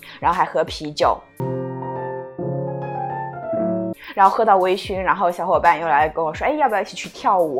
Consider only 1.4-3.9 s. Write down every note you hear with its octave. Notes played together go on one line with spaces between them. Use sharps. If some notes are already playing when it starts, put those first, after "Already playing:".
Already playing: C3 F3 A#5
A#5
A5
C#3 F3
G#5
G#5
G5
A5
F5
E5
A2 F#3